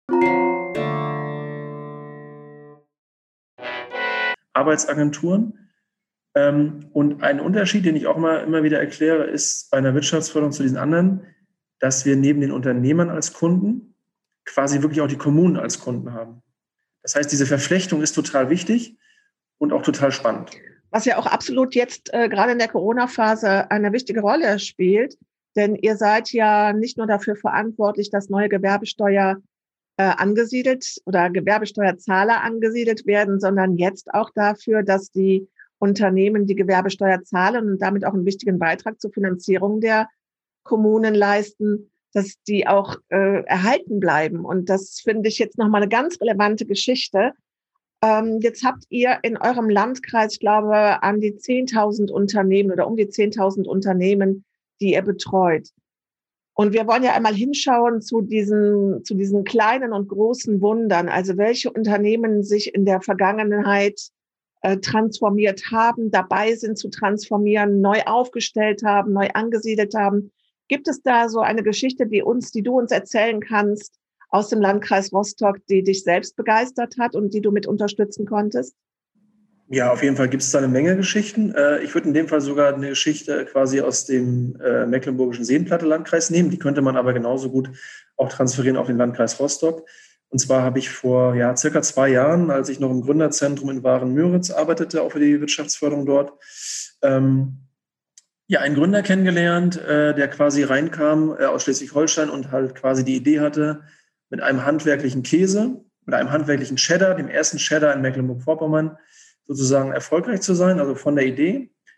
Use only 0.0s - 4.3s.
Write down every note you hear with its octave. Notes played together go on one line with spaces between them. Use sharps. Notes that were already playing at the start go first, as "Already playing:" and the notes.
C4 F4 A#5
F3 F#3 C7
D3 A3 A#3
E2 G2 B2
F#3 A3 C4 B4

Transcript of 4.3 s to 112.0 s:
Arbeitsagenturen. Ähm, und ein Unterschied, den ich auch mal immer wieder erkläre, ist bei einer Wirtschaftsförderung zu diesen anderen, dass wir neben den Unternehmern als Kunden quasi wirklich auch die Kommunen als Kunden haben. Das heißt, diese Verflechtung ist total wichtig und auch total spannend. Was ja auch absolut jetzt äh, gerade in der Corona-Phase eine wichtige Rolle spielt, denn ihr seid ja nicht nur dafür verantwortlich, dass neue Gewerbesteuer äh, angesiedelt oder Gewerbesteuerzahler angesiedelt werden, sondern jetzt auch dafür, dass die Unternehmen die Gewerbesteuer zahlen und damit auch einen wichtigen Beitrag zur Finanzierung der Kommunen leisten, dass die auch äh, erhalten bleiben. Und das finde ich jetzt nochmal eine ganz relevante Geschichte. Ähm, jetzt habt ihr in eurem Landkreis, ich glaube, an die 10.000 Unternehmen oder um die 10.000 Unternehmen, die ihr betreut. Und wir wollen ja einmal hinschauen zu diesen, zu diesen kleinen und großen Wundern. Also welche Unternehmen sich in der Vergangenheit äh, transformiert haben, dabei sind zu transformieren, neu aufgestellt haben, neu angesiedelt haben. Gibt es da so eine Geschichte, die uns, die du uns erzählen kannst aus dem Landkreis Rostock, die dich selbst begeistert hat und die du mit unterstützen konntest? Ja, auf jeden Fall gibt es da eine Menge Geschichten. Äh, ich würde in dem Fall sogar eine Geschichte quasi aus dem äh, mecklenburgischen Seenplatte-Landkreis nehmen. Die könnte man aber genauso gut auch transferieren auf den Landkreis Rostock. Und zwar habe ich vor ja, circa zwei Jahren, als ich noch im Gründerzentrum in Waren-Müritz arbeitete, auch für die Wirtschaftsförderung dort, ähm, ja, einen Gründer kennengelernt, äh, der quasi reinkam äh, aus Schleswig-Holstein und halt quasi die Idee hatte, mit einem handwerklichen Käse, mit einem handwerklichen Cheddar, dem ersten Cheddar in Mecklenburg-Vorpommern, sozusagen erfolgreich zu sein, also von der Idee.